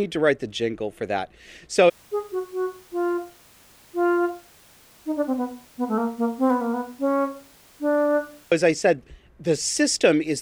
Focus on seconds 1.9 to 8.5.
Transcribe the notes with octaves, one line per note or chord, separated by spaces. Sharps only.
G#4
F#4
F#4
F4
F4
D#4
D4
C4
B3
B3
A3
A#3
A#3
C4
B3
A#3
B3
C#4
D4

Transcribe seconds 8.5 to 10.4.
as I said, the system is